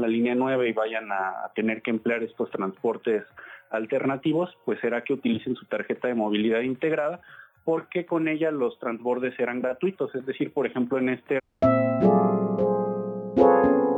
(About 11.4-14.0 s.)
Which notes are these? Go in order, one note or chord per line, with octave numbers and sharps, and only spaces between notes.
A#2 C4 E5
F#3 G3 F4 G#4 A4 D5
G#4 C5
C4 F4 G#4 A4 B4 C#5
B3 C#4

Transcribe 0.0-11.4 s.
la línea 9 y vayan a tener que emplear estos transportes alternativos pues será que utilicen su tarjeta de movilidad integrada porque con ella los transbordes eran gratuitos. Es decir, por ejemplo, en este